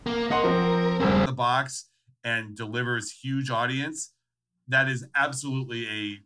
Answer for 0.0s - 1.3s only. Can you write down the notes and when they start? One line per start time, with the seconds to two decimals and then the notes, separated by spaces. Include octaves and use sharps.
0.06 A#3
0.31 A#3 A#4 D#5 F#5 C6
0.44 F3 C4 A#4
1.00 E1 G2 C#3 A3 C4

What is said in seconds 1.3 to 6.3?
the box and delivers huge audience, that is absolutely a